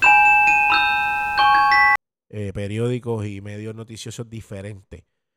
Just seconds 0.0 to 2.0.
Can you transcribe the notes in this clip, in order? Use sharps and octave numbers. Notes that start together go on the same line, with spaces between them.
G#5 B5 G6 E7
E7
D#7
B5 E6 G6
G#5 C#6 G6
G#6
B6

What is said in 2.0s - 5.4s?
eh, periódicos y medios noticiosos diferentes.